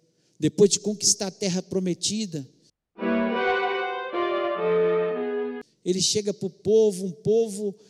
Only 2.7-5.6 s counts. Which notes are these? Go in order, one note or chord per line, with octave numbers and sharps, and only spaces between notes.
G3 A#3 E4 B4 C#5
F#4 G4 B4 C5 F#5
C5
F4 G4 D5 D#5
F3 A4 D#5
B3 G#4